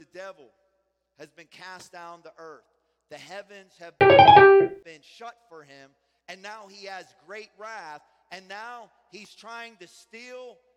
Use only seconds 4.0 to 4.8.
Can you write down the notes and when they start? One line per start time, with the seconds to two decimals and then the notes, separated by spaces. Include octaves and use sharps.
4.01 G4
4.10 C#5
4.19 G5
4.28 G#5
4.37 G4